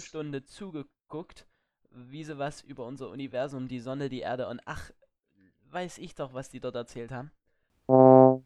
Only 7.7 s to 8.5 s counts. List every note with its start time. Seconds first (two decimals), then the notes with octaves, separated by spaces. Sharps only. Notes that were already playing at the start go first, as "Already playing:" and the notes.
7.90 C3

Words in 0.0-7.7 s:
Stunde zugeguckt, wie sie was über unser Universum, die Sonne, die Erde und ach, weiß ich doch, was die dort erzählt haben.